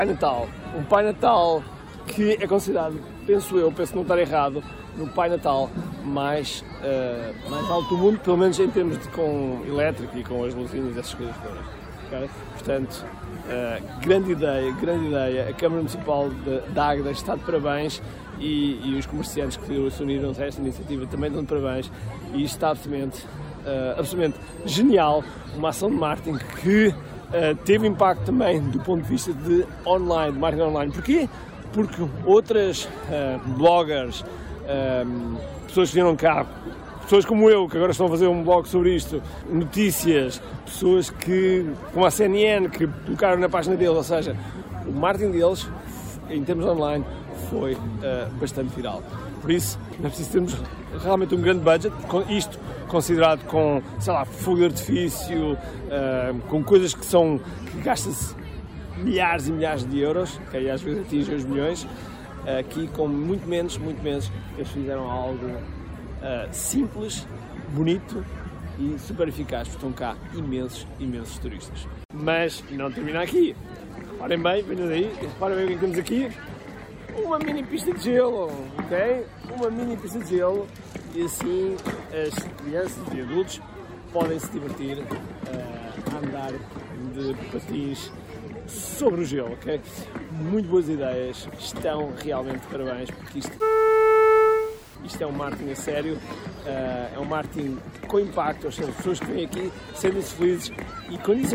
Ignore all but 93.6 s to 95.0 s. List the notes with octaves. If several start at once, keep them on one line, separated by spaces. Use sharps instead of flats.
A4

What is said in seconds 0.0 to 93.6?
Natal. Um Pai Natal que é considerado, penso eu, penso não estar errado, no Pai Natal mais, uh, mais alto do mundo, pelo menos em termos de com elétrico e com as luzinhas e essas coisas todas. Okay? Portanto, uh, grande ideia, grande ideia. A Câmara Municipal de, de Águeda está de parabéns e, e os comerciantes que se uniram a esta iniciativa também estão de parabéns e está absolutamente uh, absolutamente genial, uma ação de marketing que uh, teve impacto também do ponto de vista de online, de marketing online. Porquê? Porque outras bloggers, pessoas que vieram cá, pessoas como eu, que agora estão a fazer um blog sobre isto, notícias, pessoas que, como a CNN, que colocaram na página deles, ou seja, o marketing deles, em termos online, foi uh, bastante viral. Por isso, é preciso termos realmente um grande budget, isto considerado com, sei lá, fogo de artifício, uh, com coisas que são, que gasta-se milhares e milhares de euros, que aí às vezes atingem os milhões, aqui com muito menos, muito menos, eles fizeram algo uh, simples, bonito e super eficaz, estão cá imensos, imensos turistas. Mas não termina aqui. Reparem bem, venham aí, reparem bem o que é temos aqui. Uma mini pista de gelo, ok? Uma mini pista de gelo e assim as crianças e adultos podem se divertir uh, a andar de patins sobre o gelo, ok? Muito boas ideias, estão realmente parabéns, porque isto,